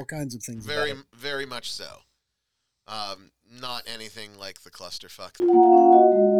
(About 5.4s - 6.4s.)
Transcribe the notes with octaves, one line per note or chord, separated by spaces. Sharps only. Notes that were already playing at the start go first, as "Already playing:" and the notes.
Already playing: F4
F#5
A#3
F5
C#4 F#5
F#4 D#5
G#3